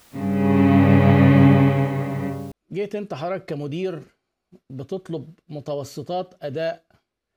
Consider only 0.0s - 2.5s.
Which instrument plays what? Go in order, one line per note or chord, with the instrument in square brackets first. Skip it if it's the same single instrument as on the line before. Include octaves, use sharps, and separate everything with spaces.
[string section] G2 C#3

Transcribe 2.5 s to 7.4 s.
جيت انت حضرتك كمدير بتطلب متوسطات أداء